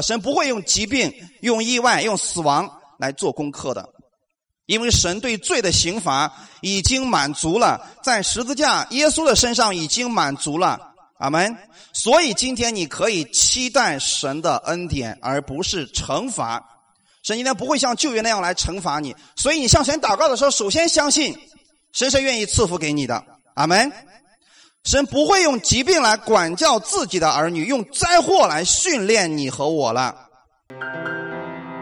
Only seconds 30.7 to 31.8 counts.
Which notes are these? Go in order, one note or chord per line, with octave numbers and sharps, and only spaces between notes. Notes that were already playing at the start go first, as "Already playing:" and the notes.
Already playing: C3
F6 G6
E3
F6 G6
F2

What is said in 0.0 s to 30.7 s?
神不会用疾病、用意外、用死亡来做功课的，因为神对罪的刑罚已经满足了，在十字架耶稣的身上已经满足了。阿门。所以今天你可以期待神的恩典，而不是惩罚。神今天不会像旧约那样来惩罚你，所以你向神祷告的时候，首先相信神是愿意赐福给你的。阿门。神不会用疾病来管教自己的儿女，用灾祸来训练你和我了。